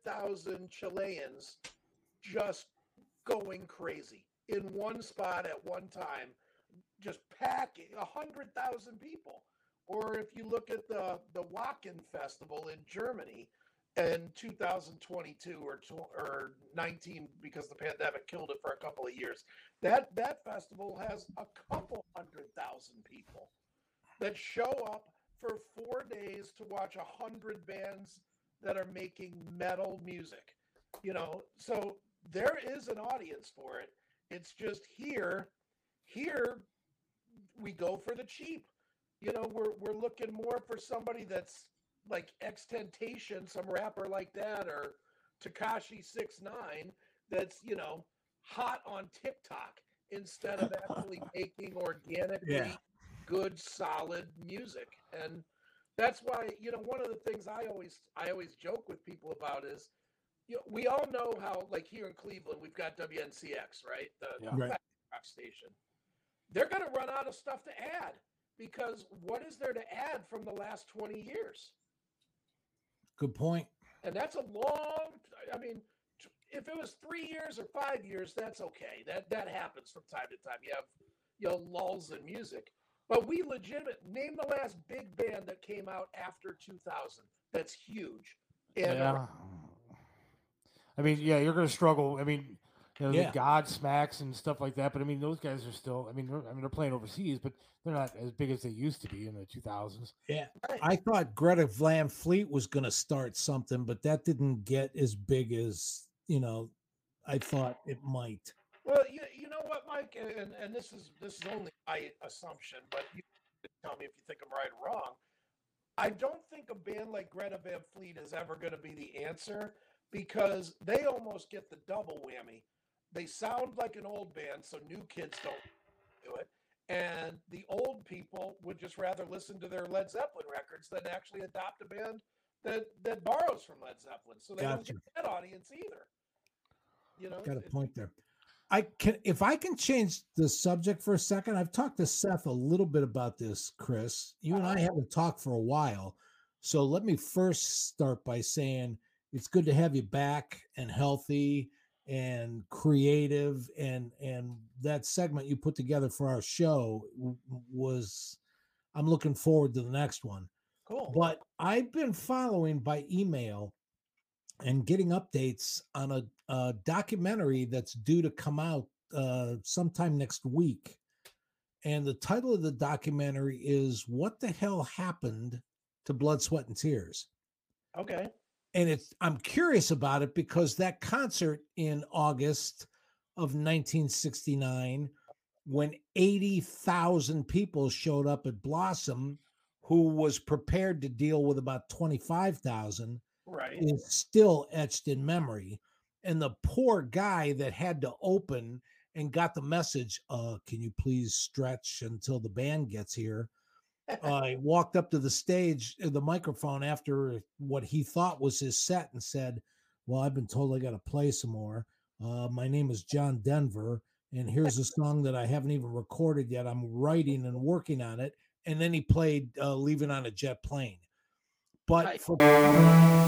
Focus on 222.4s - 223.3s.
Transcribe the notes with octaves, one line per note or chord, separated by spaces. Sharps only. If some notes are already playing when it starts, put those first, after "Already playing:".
Already playing: D3
E3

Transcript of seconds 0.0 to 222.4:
thousand Chileans just going crazy in one spot at one time, just packing a hundred thousand people. Or if you look at the the Wacken Festival in Germany in 2022 or or 19 because the pandemic killed it for a couple of years. That that festival has a couple hundred thousand people that show up for four days to watch a hundred bands that are making metal music. You know, so there is an audience for it. It's just here, here we go for the cheap. You know, we're we're looking more for somebody that's like Extentation, some rapper like that, or Tekashi Six Nine, that's you know hot on TikTok instead of actually making organically Yeah. good, solid music. And that's why you know one of the things I always I always joke with people about is you know, we all know how like here in Cleveland we've got WNCX right the Yeah. Right. rock station. They're going to run out of stuff to add because what is there to add from the last 20 years? Good point. And that's a long I mean if it was 3 years or 5 years that's okay. That that happens from time to time. You have you know lulls in music. But we legitimate name the last big band that came out after 2000 that's huge. And Yeah. I mean, yeah, you're going to struggle. I mean, you know, Yeah. the Godsmacks and stuff like that. But I mean, those guys are still. I mean, they're, I mean, they're playing overseas, but they're not as big as they used to be in the 2000s. Yeah. I thought Greta Van Fleet was going to start something, but that didn't get as big as, you know, I thought it might. Well, you, you know what, Mike, and, and this is this is only my assumption, but you can tell me if you think I'm right or wrong. I don't think a band like Greta Van Fleet is ever going to be the answer because they almost get the double whammy. They sound like an old band, so new kids don't do it, and the old people would just rather listen to their Led Zeppelin records than actually adopt a band that that borrows from Led Zeppelin. So they don't get that audience either. You know, Got a point there. I can if I can change the subject for a second. I've talked to Seth a little bit about this, Chris. You and I uh-huh. haven't talked for a while. So let me first start by saying it's good to have you back and healthy and creative and and that segment you put together for our show was I'm looking forward to the next one. cool. But I've been following by email and getting updates on a, a documentary that's due to come out uh, sometime next week. And the title of the documentary is What the Hell Happened to Blood, Sweat, and Tears? Okay. And it's I'm curious about it because that concert in August of 1969, when 80,000 people showed up at Blossom, who was prepared to deal with about 25,000, Right. is still etched in memory. And the poor guy that had to open and got the message, uh, can you please stretch until the band gets here? I walked up to the stage, uh, the microphone after what he thought was his set and said, Well, I've been told I got to play some more. Uh, my name is John Denver, and here's a song that I haven't even recorded yet. I'm writing and working on it. And then he played uh, Leaving on a Jet Plane. But Right. for